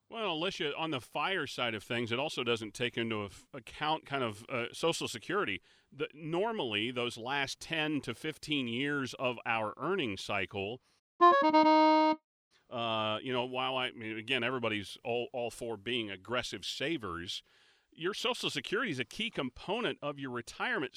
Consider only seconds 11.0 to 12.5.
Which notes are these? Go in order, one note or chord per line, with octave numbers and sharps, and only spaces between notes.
F4
C#5
D#4
D#4
D#4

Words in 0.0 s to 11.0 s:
Well, Alicia, on the fire side of things, it also doesn't take into account kind of uh, Social Security. The, normally, those last 10 to 15 years of our earning cycle,